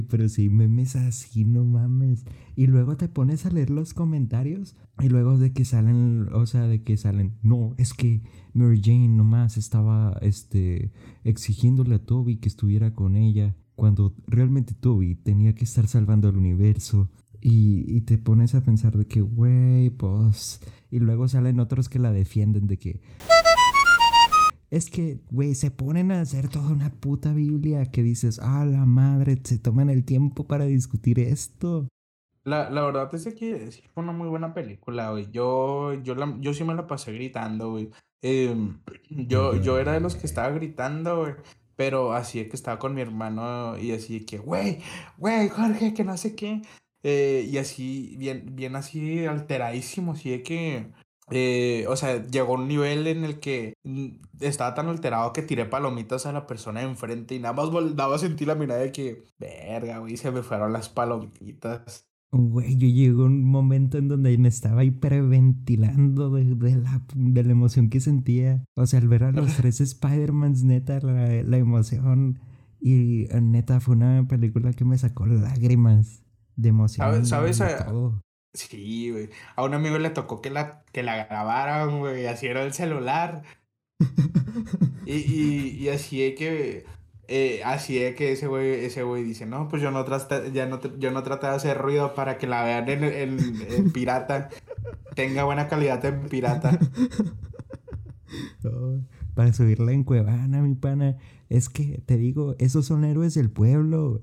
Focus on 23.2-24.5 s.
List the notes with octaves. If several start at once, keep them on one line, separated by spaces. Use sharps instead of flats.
E5
E5
B5
C#6
F6
A#5
A#5
D#6